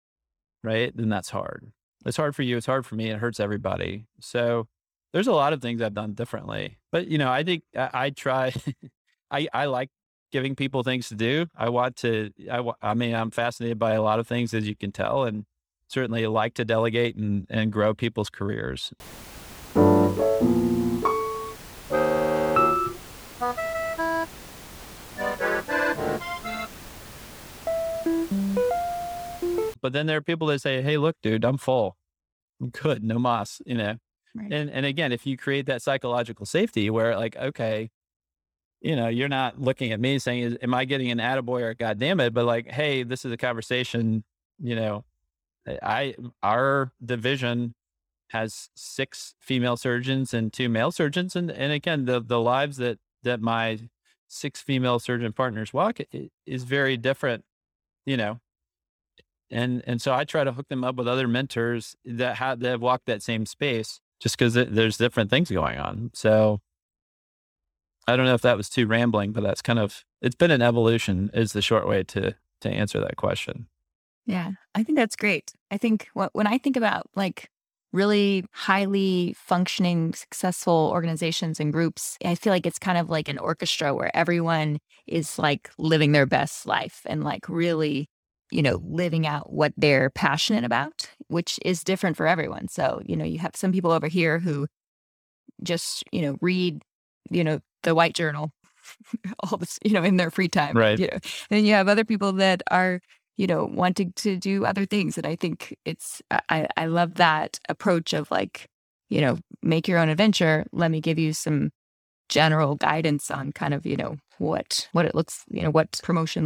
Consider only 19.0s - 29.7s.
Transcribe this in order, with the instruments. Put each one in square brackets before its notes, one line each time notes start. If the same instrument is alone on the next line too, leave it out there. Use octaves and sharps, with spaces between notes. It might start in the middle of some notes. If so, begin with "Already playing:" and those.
[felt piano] G2 F3 F#3 A3 D4
A4 C#5 E5
E2 A#2 F3
A4 C#6
[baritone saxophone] D#2 [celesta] C5 D#6 G6 [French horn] C#5
[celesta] F4 F#4 D6 [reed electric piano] E6
[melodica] B3
E5
E5
E4
[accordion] G3 G#3 B3 D5
F3 G#3 G4 A4 B4 C#5
D4 E4 B4 C5 D5 A5
D2 A#2 D3 D#3 G#3 A3
F5 C6
A3 F5 E6
[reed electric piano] E5
E4
G3
B4
F5
F4
A4